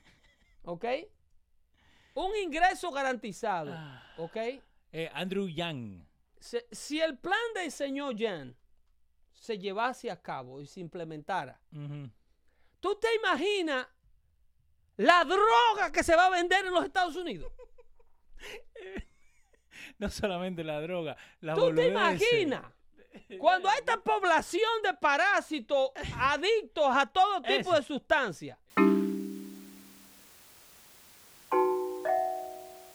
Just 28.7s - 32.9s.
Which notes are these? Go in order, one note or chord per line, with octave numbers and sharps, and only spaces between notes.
G3 C#4 D#4 E4 G4
D#4 F#4 B4 G5 A5 C6
D#5 E5 F#5